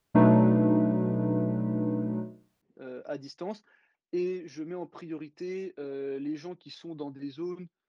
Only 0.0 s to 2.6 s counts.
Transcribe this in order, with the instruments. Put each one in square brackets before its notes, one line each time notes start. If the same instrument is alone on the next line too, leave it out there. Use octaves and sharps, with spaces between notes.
[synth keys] B2 F#3 A3 D4 D#4 B4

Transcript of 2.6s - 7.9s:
à distance et je mets en priorité les gens qui sont dans des zones